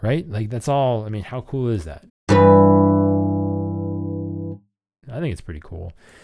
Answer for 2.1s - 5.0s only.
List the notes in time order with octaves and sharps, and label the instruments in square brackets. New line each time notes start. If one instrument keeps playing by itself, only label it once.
[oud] G2 E3 B4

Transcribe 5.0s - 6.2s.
I think it's pretty cool.